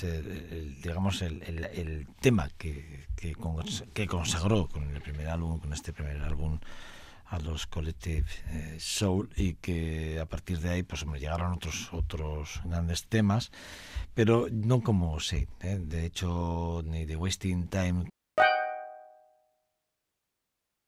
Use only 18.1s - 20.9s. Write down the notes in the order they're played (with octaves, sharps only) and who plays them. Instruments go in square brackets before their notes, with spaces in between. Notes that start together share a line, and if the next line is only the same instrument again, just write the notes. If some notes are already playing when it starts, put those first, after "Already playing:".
[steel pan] D#5 F#5 G5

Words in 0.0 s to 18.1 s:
el, digamos el, tema que, que, que consagró con el primer álbum, con este primer álbum a los Collective eh, Soul y que a partir de ahí pues me llegaron otros otros grandes temas pero no como sé ¿eh? de hecho ni de Wasting Time